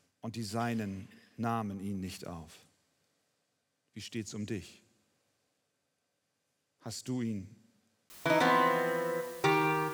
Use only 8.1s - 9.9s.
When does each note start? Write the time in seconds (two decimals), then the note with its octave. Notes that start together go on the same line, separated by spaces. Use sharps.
8.26 E3 D#4
8.40 E3 F3 B3 C4
9.44 D#3 G4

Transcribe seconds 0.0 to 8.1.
und die Seinen nahmen ihn nicht auf. Wie steht es um dich? Hast du ihn